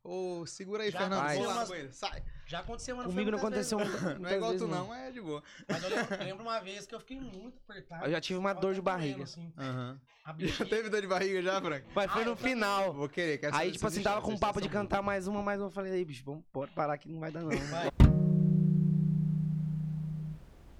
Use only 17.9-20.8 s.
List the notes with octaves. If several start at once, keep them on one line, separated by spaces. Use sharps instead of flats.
D#3 F#3